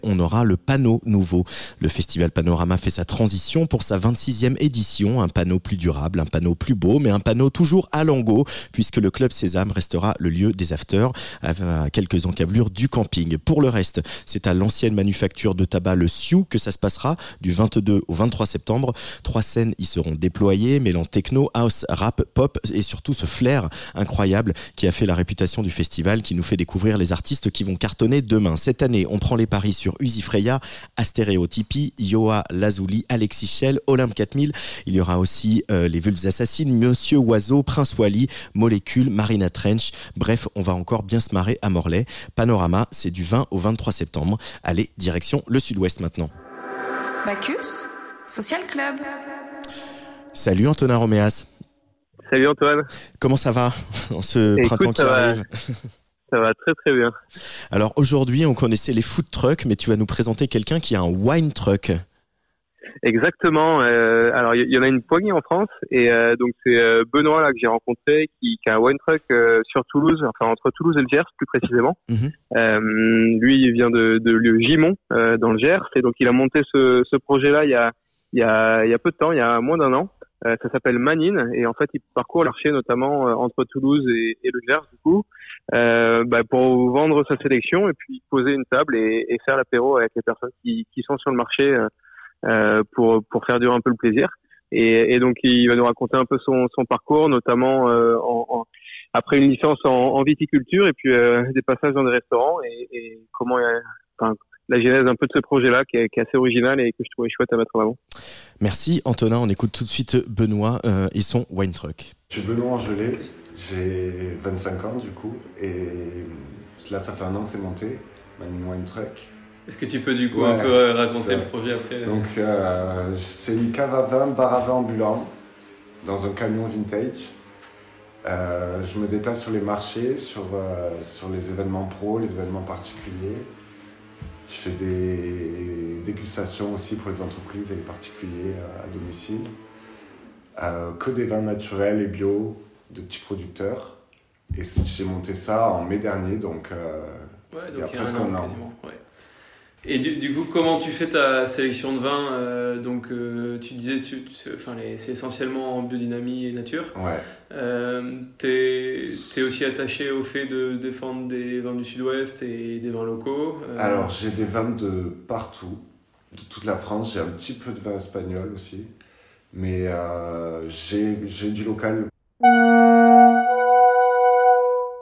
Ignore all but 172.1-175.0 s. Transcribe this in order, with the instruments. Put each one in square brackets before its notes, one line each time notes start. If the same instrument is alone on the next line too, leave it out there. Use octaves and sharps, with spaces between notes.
[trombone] A#3 [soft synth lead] F#5
[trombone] B4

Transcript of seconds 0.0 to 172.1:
on aura le panneau nouveau. Le festival Panorama fait sa transition pour sa 26e édition. Un panneau plus durable, un panneau plus beau, mais un panneau toujours à Lango, puisque le Club Sésame restera le lieu des afters, à quelques encablures du camping. Pour le reste, c'est à l'ancienne manufacture de tabac Le Sioux que ça se passera du 22 au 23 septembre. Trois scènes y seront déployées, mêlant techno, house, rap, pop et surtout ce flair incroyable qui a fait la réputation du festival qui nous nous fait découvrir les artistes qui vont cartonner demain. Cette année, on prend les paris sur Uzi Freya, Astéréotypie, Yoa Lazuli, Alexis Shell, Olympe 4000. Il y aura aussi euh, les Vulves Assassines, Monsieur Oiseau, Prince Wally, Molécule, Marina Trench. Bref, on va encore bien se marrer à Morlaix. Panorama, c'est du 20 au 23 septembre. Allez, direction le sud-ouest maintenant. Bacchus, Social Club. Salut Antonin Roméas. Salut Antoine. Comment ça va en ce Écoute, printemps qui va. Ça va très très bien. Alors aujourd'hui, on connaissait les food trucks, mais tu vas nous présenter quelqu'un qui a un wine truck. Exactement. euh, alors il y, y en a une poignée en France et euh, donc c'est euh, Benoît là que j'ai rencontré qui, qui a un wine truck sur Toulouse, enfin entre Toulouse et le Gers plus précisément. Mhm. Lui il vient de, de lieu Gimont dans le Gers et donc il a monté ce, ce projet là il y a il y a il y a peu de temps, il y a moins d'un an. Euh, ça s'appelle Manine et en fait il parcourt le marché notamment euh, entre Toulouse et, et le Gers du coup euh, bah, pour vendre sa sélection et puis poser une table et, et faire l'apéro avec les personnes qui, qui sont sur le marché euh, euh, pour pour faire durer un peu le plaisir. Et, et donc il va nous raconter un peu son, son parcours, notamment euh, en, en- après une licence en, en viticulture et puis des passages dans des restaurants et, comment enfin, la genèse un peu de ce projet-là qui est, qui est assez original et que je trouvais chouette à mettre en avant. Merci Antonin, on écoute tout de suite Benoît euh, et son wine truck. Je suis Benoît Angelé, j'ai 25 ans du coup, et là ça fait un an que c'est monté, Manning Wine Truck. Est-ce que tu peux du coup Ouais, un peu euh, raconter le projet après Donc euh, c'est une cave à vin, bar à vin ambulant, dans un camion vintage. Euh, je me déplace sur les marchés, sur, euh, sur les événements pro, les événements particuliers. Je fais des dégustations aussi pour les entreprises et les particuliers à domicile. Euh, que des vins naturels et bio de petits producteurs. Et j'ai monté ça en mai dernier, donc euh, Ouais, il y a presque un an. Et du, du coup, comment tu fais ta sélection de vins euh, Donc, euh, tu disais, enfin, c'est essentiellement en biodynamie et nature. ouais. Euh, T'es es aussi attaché au fait de défendre des vins du Sud-Ouest et des vins locaux. euh, Alors, j'ai des vins de partout, de toute la France. J'ai un petit peu de vin espagnol aussi. Mais j'ai j'ai du local.